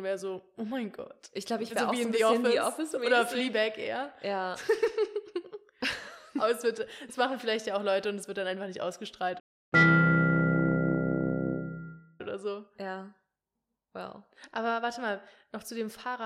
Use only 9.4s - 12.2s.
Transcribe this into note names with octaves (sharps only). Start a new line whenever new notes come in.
C2 E3 F6 B6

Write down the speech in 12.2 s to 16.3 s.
oder so. Ja. Well. Aber warte mal, noch zu dem Fahrer